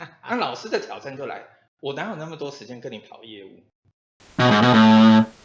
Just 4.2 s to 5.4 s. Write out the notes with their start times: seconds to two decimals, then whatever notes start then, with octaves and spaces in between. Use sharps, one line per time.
4.39 B2
4.51 G#2
4.62 B2
4.74 A2